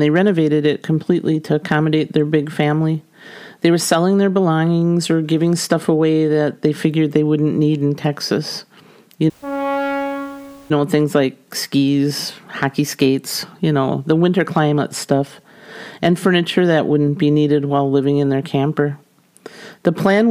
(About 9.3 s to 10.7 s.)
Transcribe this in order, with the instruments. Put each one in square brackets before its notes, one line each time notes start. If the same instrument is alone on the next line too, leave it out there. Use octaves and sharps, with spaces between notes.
[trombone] C#4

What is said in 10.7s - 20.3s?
know, things like skis, hockey skates, you know, the winter climate stuff, and furniture that wouldn't be needed while living in their camper. The plan